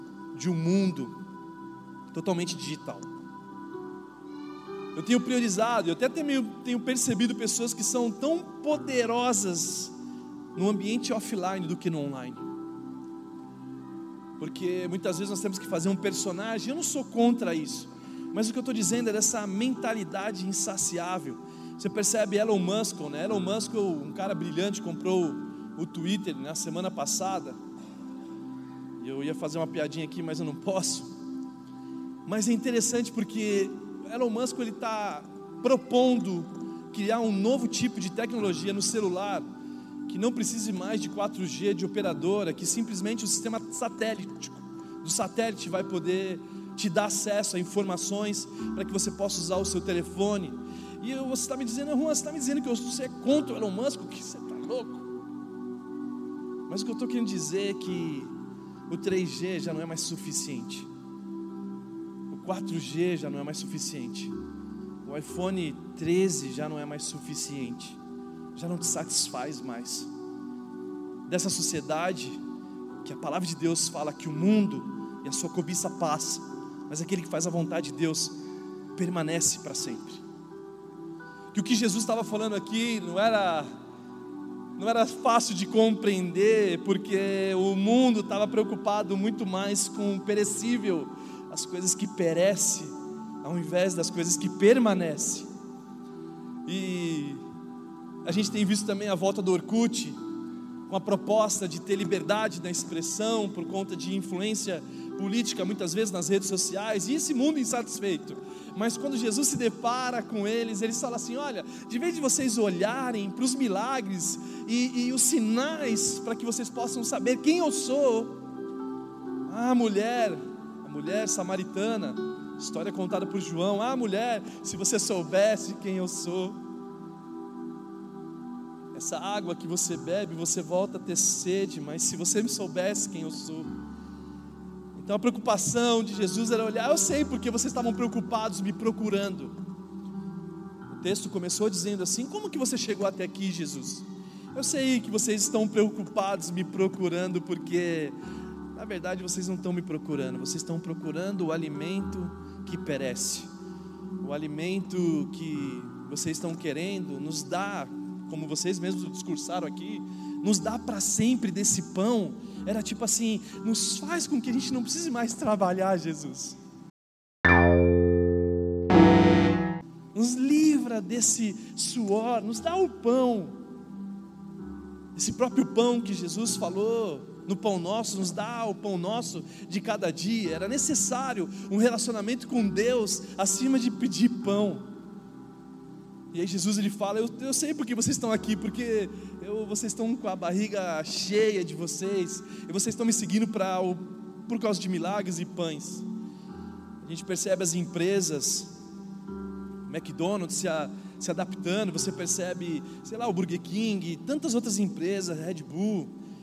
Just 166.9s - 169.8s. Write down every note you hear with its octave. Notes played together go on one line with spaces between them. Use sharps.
F2 A6 D7
C#2 G2 E3 F#3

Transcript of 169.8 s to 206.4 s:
Nos livra desse suor, nos dá o pão. Esse próprio pão que Jesus falou no pão nosso, nos dá o pão nosso de cada dia. Era necessário um relacionamento com Deus acima de pedir pão. E aí Jesus ele fala: Eu, eu sei porque vocês estão aqui, porque eu, vocês estão com a barriga cheia de vocês, e vocês estão me seguindo para o por causa de milagres e pães. A gente percebe as empresas, McDonald's se, a, se adaptando, você percebe, sei lá, o Burger King, tantas outras empresas, Red Bull,